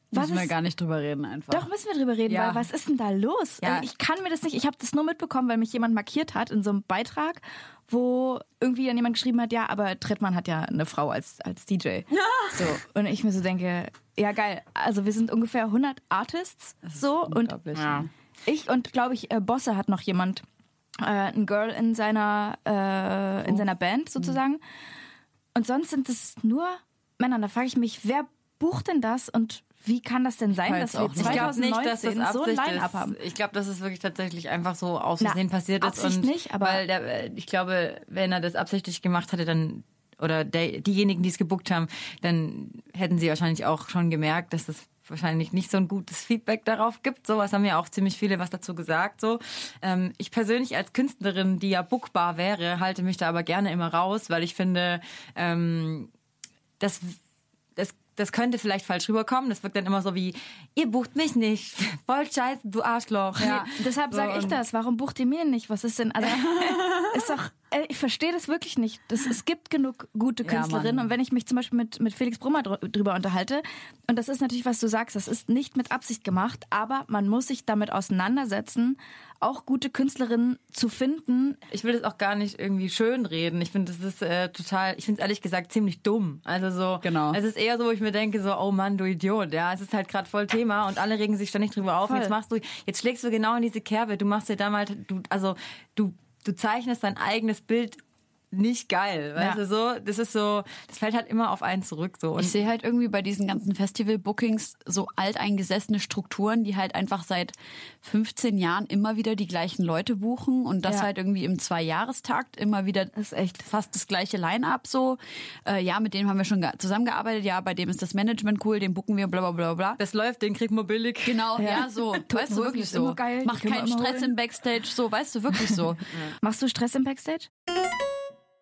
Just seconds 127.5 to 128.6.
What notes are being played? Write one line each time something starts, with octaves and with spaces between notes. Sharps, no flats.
F4
F#4
F5
B5
C#5